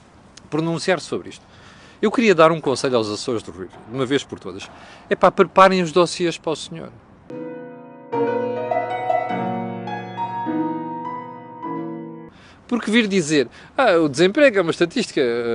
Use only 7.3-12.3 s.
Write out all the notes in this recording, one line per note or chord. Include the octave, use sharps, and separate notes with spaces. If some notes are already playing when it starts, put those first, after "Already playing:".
Already playing: C#3 E3 B3 D#4 B4
A#2 A#3 C#4 A#4
B4
D#5
E5
F#5
E5
A#2 F#3 A#3 F#5
G#5
A#5
E3 B3 D#4
B5
E3 A#3 C#4 B5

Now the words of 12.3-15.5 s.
Porque vir dizer, ah, o desemprego é uma estatística,